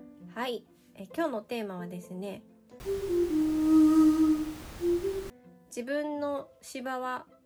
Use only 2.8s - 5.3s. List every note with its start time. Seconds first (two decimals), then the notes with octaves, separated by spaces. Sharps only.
2.86 G4
3.08 F4
3.29 D#4
4.81 F4
5.02 G4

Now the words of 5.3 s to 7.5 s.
自分の芝は